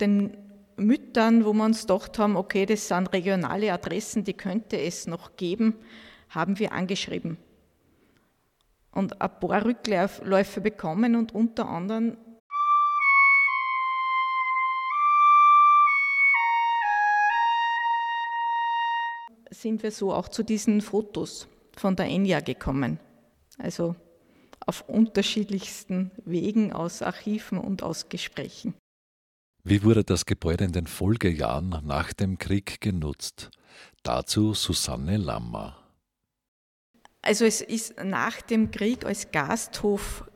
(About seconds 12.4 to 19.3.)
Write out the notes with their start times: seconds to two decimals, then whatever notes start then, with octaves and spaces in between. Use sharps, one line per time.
12.53 D6
13.00 C#6
13.49 C6
14.43 C6
14.91 D6
15.87 C#6
16.35 A#5
16.82 G#5
17.30 A#5
17.78 A#5
18.26 A#5